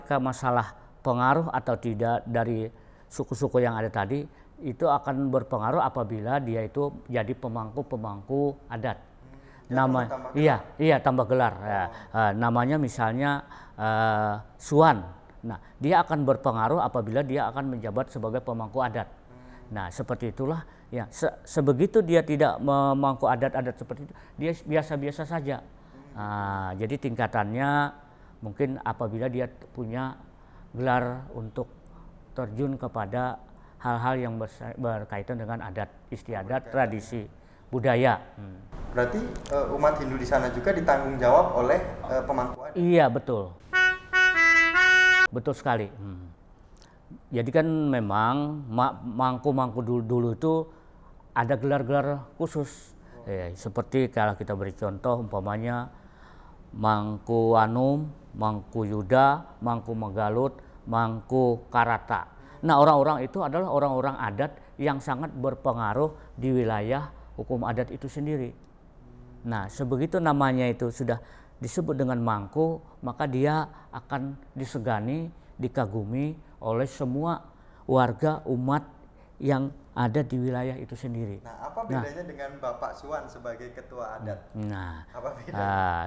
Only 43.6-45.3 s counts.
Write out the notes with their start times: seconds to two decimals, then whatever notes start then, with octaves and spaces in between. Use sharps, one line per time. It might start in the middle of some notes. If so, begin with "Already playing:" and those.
43.74 F#4
44.14 F#4
44.35 E4
44.55 E4
44.75 F#4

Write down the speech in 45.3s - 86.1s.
betul sekali. Hmm. Jadi kan memang ma- mangku-mangku dulu, dulu itu ada gelar-gelar khusus. Ya, seperti kalau kita beri contoh umpamanya Mangku Anum, Mangku Yuda, Mangku Megalut, Mangku Karata. Nah orang-orang itu adalah orang-orang adat yang sangat berpengaruh di wilayah hukum adat itu sendiri. Nah, sebegitu namanya itu sudah disebut dengan mangku, maka dia akan disegani, dikagumi oleh semua warga umat yang ada di wilayah itu sendiri. Nah, apa bedanya dengan Bapak Suwan sebagai ketua adat? Nah, Apa ah,